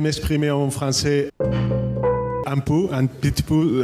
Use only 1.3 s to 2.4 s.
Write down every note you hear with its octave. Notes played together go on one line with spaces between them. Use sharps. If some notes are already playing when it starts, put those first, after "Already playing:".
C2 B2 C5
C5
C5
B4